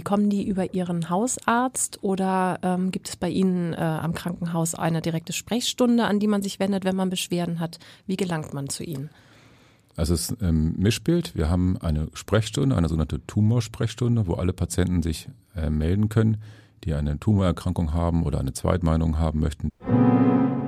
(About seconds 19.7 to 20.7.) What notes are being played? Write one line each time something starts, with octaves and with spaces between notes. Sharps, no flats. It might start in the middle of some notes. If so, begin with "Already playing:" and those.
A#2 C#3 F#3 A3 B3 C4